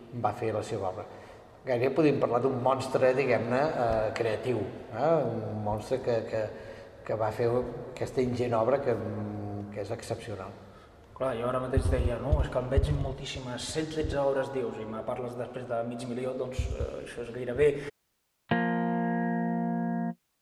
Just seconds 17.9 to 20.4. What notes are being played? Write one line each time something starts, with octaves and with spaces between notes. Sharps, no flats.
F3 A#3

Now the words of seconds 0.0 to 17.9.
va fer la seva obra. Gairebé podríem parlar d'un monstre, diguem-ne, eh, creatiu, eh? un monstre que, que, que va fer aquesta ingent obra que, mm, que és excepcional. Clar, jo ara mateix deia, no, és que em veig moltíssimes, 113 hores dius, i me parles després de mig milió, doncs eh, això és gairebé